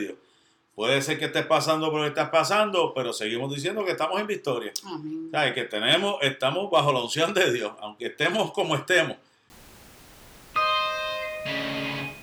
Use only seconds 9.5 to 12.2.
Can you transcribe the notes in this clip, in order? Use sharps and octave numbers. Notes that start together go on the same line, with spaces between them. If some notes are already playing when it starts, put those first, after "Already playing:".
C5 D#5 D#6
D2 C#3